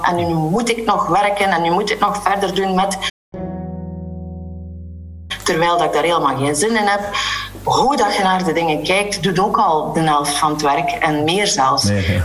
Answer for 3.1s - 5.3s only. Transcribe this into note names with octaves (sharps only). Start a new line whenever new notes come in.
E2 E3 F#3